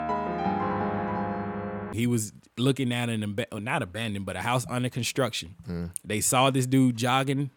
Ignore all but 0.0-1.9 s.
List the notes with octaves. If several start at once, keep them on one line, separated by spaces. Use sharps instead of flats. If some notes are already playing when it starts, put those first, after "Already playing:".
Already playing: D#2
G#3 B5
F3
G5
G2 G#5
G#1 C6
B5
G#3 G#5
F3 G#5
B5
G2 G#5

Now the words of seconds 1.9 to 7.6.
He was looking at an ab- not abandoned, but a house under construction. Mm. They saw this dude jogging.